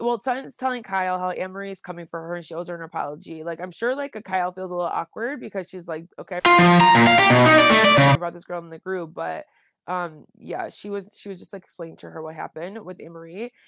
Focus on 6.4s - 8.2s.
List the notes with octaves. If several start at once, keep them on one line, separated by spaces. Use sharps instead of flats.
F4
F3
A#5
A#2
F5
G4
B2
D#4
D5
A3
D5
C#3